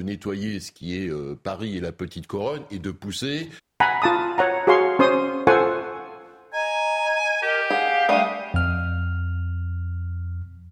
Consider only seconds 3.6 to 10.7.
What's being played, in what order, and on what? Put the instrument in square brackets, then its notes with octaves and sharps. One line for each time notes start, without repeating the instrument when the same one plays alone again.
[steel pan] F#5 G#5 A#5 B5
F4 A5 D#6
C#5 F#5 A#5
F#4 G#4 C#5 F5 C6 C#6
C#4 C5 C6 D#6
F4 A4 C5 F#5 G#5 C#6
[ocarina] D#5 [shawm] G#5 [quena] A#5
[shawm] G4 [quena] A#4
[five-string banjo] G#4 [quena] F5 [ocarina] F#5
[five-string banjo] G3 A3 D4 [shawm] D#6
[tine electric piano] F2 F6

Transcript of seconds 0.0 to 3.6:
nettoyer ce qui est Paris et la petite couronne et de pousser